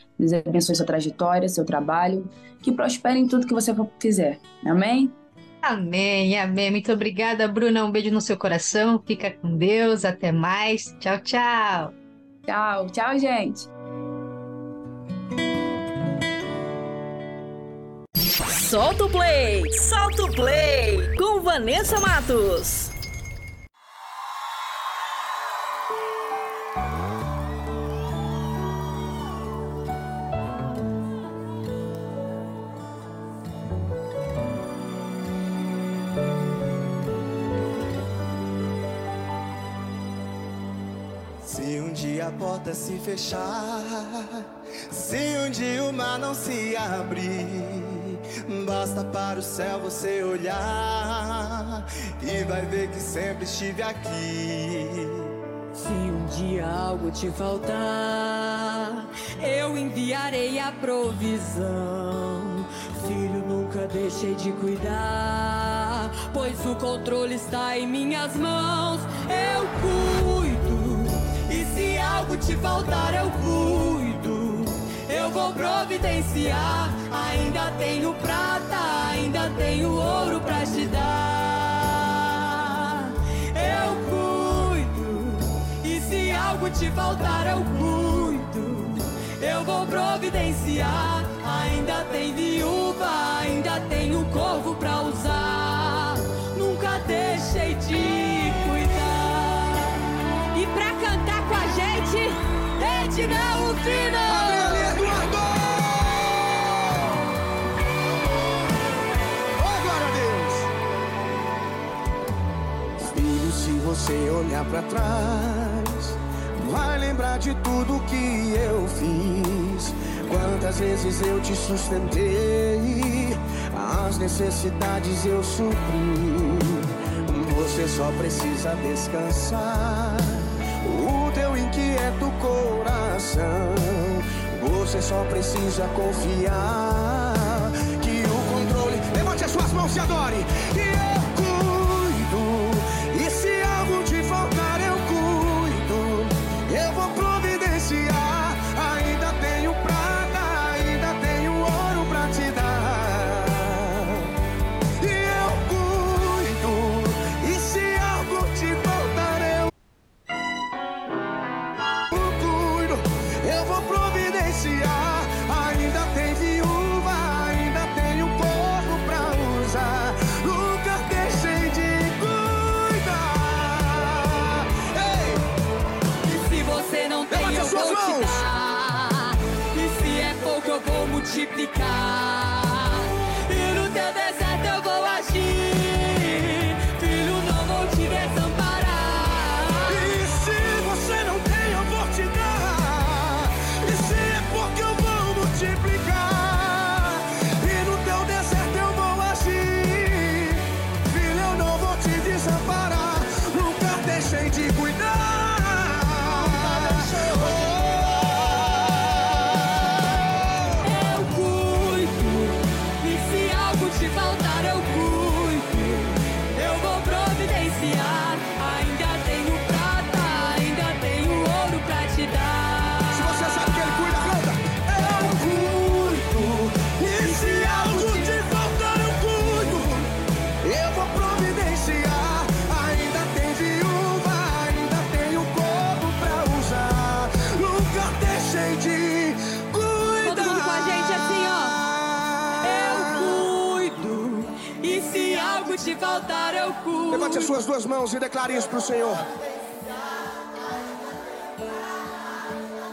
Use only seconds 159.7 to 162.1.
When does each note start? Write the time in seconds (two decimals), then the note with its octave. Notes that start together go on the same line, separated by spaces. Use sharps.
160.29 E2 G2 F5 B5 B6
160.72 C4 C#4 F#4
161.09 C3 E3 G#3
161.43 B3
161.77 A2 A3 G4 B5 F6 G#6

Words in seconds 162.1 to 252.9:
Multiplicar. E no teu deserto eu vou agir. Levante as suas duas mãos e declare isso pro Senhor.